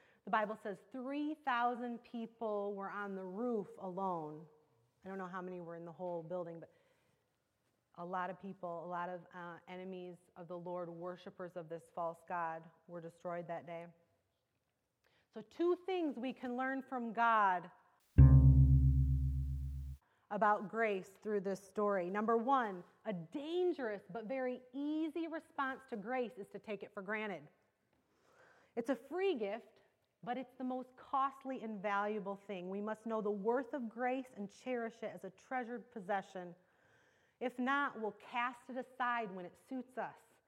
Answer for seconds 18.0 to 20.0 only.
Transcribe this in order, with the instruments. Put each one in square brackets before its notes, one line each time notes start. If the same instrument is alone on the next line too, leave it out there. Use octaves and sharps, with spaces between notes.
[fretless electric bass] C#2 C3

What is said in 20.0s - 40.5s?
about grace through this story. Number one, a dangerous but very easy response to grace is to take it for granted. It's a free gift, but it's the most costly and valuable thing. We must know the worth of grace and cherish it as a treasured possession. If not, we'll cast it aside when it suits us,